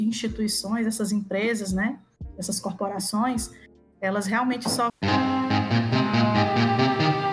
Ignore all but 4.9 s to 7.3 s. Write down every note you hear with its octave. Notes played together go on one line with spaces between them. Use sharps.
G2
G#2 C4
G#2
A#2
C3 G#3
A#2
G#2 G4
A#2
C3
D#3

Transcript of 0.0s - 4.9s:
instituições, essas empresas, né, essas corporações, elas realmente só